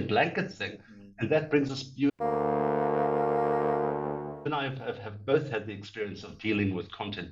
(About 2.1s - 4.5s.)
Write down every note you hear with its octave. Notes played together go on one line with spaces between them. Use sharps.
D2 A#3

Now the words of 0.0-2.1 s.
blanket thing. Mm. And that brings us, you